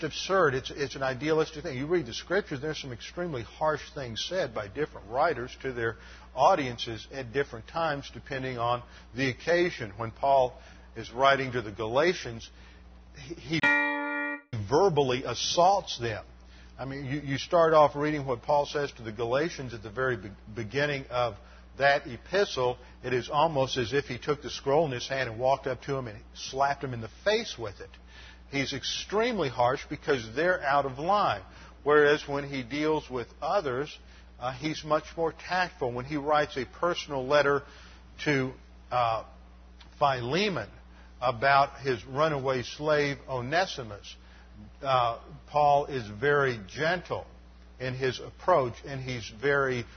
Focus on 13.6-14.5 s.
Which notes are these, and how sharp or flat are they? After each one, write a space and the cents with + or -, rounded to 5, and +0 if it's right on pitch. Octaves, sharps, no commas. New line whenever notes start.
D4 -15 A#4 +30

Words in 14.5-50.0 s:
verbally assaults them. I mean, you, you start off reading what Paul says to the Galatians at the very be- beginning of that epistle. It is almost as if he took the scroll in his hand and walked up to him and slapped him in the face with it. He's extremely harsh because they're out of line. Whereas when he deals with others, uh, he's much more tactful. When he writes a personal letter to uh, Philemon, about his runaway slave Onesimus. Uh, Paul is very gentle in his approach, and he's very